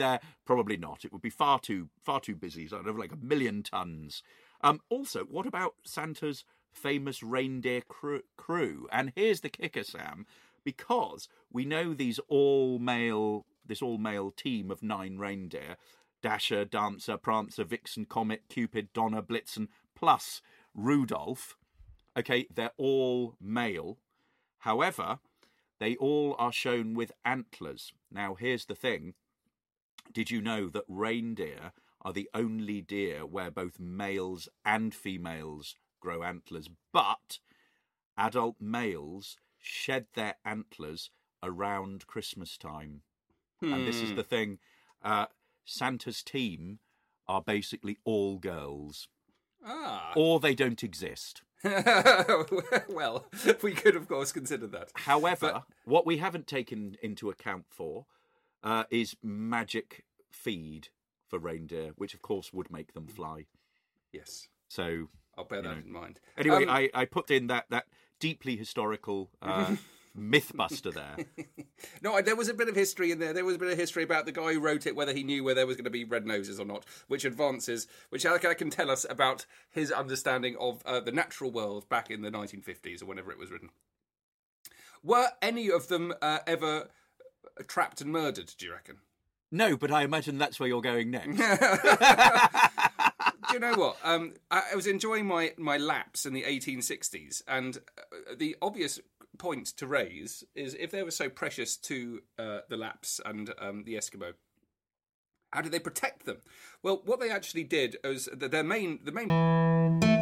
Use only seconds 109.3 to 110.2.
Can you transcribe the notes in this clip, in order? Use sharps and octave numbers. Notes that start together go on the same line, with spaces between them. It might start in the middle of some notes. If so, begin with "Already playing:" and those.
Already playing: E3
A3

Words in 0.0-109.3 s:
there, probably not. It would be far too far too busy. So I'd have like a million tons. Um, also, what about Santa's famous reindeer crew, crew? And here's the kicker, Sam, because we know these all male this all male team of nine reindeer. Dasher, Dancer, Prancer, Vixen, Comet, Cupid, Donner, Blitzen, plus Rudolph. Okay, they're all male. However, they all are shown with antlers. Now, here's the thing. Did you know that reindeer are the only deer where both males and females grow antlers? But adult males shed their antlers around Christmas time. And this is the thing. Uh, Santa's team are basically all girls. Ah. Or they don't exist. well, we could, of course, consider that. However, what we haven't taken into account for uh, is magic feed for reindeer, which of course would make them fly. Yes, So I'll bear that in mind. anyway, Um, I, I put in that that deeply historical uh, mythbuster there. No, there was a bit of history in there. There was a bit of history about the guy who wrote it, whether he knew where there was going to be red noses or not, which advances, which I I can tell us about his understanding of uh, the natural world back in the 1950s or whenever it was written. Were any of them uh, ever trapped and murdered, do you reckon? No, but I imagine that's where you're going next. do you know what? Um, I, I was enjoying my, my lapps in the 1860s, and uh, the obvious point to raise is if they were so precious to uh, the lapps and um, the Eskimo, how did they protect them? Well, what they actually did was that their main the main